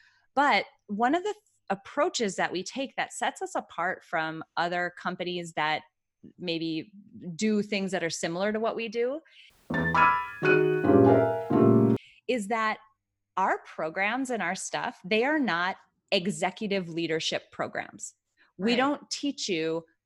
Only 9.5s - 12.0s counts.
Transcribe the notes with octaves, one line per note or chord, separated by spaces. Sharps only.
E2 A6
B5 D6 E6 F6 G#6 D#7
D#3 D#4 F#4 G#4 F#6 D#7
G2 A#2 G#3 C#4 G4
A#4 E5 F5 G#5
A#2 C#3 G3 A3 A#3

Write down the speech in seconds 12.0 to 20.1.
is that our programs and our stuff, they are not executive leadership programs. Right. We don't teach you